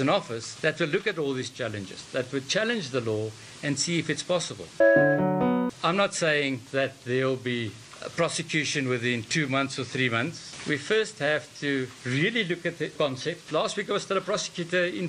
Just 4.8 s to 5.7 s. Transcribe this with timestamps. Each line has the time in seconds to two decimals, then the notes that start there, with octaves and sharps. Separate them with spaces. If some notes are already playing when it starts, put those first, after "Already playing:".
Already playing: E4 C#5
4.96 D3
5.18 F#3
5.41 B3